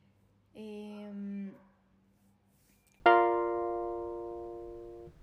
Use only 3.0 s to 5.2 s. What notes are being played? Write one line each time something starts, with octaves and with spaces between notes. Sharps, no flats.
F4 A#4 D5 F5 A#5 C6